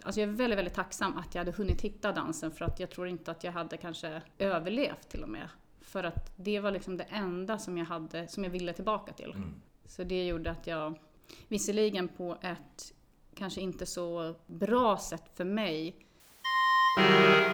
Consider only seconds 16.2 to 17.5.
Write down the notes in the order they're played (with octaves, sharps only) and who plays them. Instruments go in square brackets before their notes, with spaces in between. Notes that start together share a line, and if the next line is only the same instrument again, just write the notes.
[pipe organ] C6 A#6
[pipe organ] D#3 G#4 A#4 [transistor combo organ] F#3 G3 E4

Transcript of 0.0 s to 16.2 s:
Alltså jag är väldigt, väldigt tacksam att jag hade hunnit hitta dansen för att jag tror inte att jag hade kanske överlevt till och med. För att det var liksom det enda som jag, hade, som jag ville tillbaka till. Mm. Så det gjorde att jag, visserligen på ett kanske inte så bra sätt för mig,